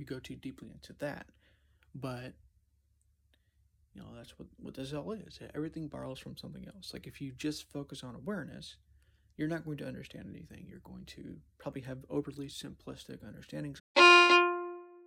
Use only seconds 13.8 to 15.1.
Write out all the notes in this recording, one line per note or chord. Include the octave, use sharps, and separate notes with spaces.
F4